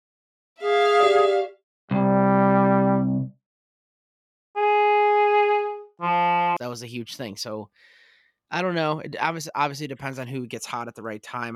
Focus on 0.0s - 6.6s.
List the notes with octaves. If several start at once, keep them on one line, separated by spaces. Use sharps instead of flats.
G#4 E5 F5
G4 D5
C2 G3
G#4
F3